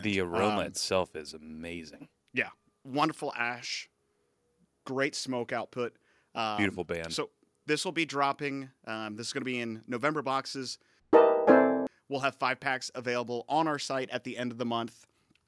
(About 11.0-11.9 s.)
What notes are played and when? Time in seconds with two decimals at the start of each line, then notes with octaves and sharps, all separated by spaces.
11.13 E4 G4 A#4 B4 D#5 A5
11.47 C4 E4 A4 C5 D5 G#5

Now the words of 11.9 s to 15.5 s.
We'll have five packs available on our site at the end of the month.